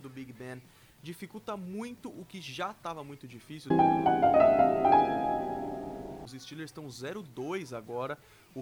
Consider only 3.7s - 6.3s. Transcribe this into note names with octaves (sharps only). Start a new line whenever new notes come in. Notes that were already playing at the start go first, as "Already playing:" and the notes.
Already playing: E3 G3 C4 G#5
G5
F#5
F5
D#5
E5
F5
G5
G#5